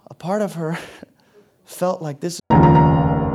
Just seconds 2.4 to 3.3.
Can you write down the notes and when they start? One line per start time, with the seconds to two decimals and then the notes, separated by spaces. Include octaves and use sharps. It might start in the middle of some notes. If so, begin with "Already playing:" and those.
2.50 F1 D#2 C#3 F3 A#5
2.63 A#5
2.75 A#5